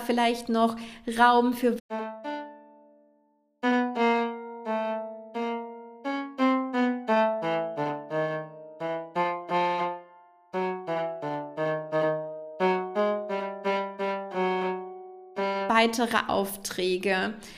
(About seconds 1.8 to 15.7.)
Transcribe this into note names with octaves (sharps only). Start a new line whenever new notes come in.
A3
D4
B3
A#3
A3
A#3
C#4
C4
B3
A3
E3
D3
D#3
E3
F3
F3
F#3
E3
D3
D#3
D#3
F#3
G#3
G3
G3
G3
F#3
G3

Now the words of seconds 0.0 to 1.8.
vielleicht noch Raum für